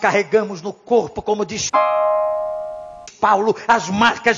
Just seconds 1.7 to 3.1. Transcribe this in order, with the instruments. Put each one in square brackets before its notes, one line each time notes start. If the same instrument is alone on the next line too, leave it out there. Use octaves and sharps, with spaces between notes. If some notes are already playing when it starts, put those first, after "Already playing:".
[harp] D#5 F5 G#5 C6 D6 E6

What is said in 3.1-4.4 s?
Paulo, as marcas